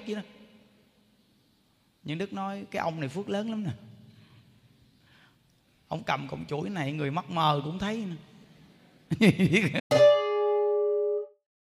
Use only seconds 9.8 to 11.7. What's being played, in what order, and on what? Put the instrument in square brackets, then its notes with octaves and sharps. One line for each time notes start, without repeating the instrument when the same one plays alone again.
[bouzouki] G#4 D5